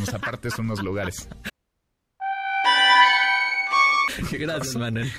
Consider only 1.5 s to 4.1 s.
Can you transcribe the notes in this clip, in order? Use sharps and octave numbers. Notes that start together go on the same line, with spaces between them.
G5
B5 A6
C#7
C#6 D6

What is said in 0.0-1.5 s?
nos apartes unos lugares.